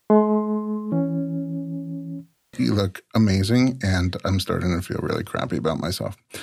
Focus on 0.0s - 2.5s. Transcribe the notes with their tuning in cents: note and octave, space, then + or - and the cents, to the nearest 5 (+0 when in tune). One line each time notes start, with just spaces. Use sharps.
G#3 +45 C6 +5
E3 +0 C#4 +0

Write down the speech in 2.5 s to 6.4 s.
You look amazing. And I'm starting to feel really crappy about myself.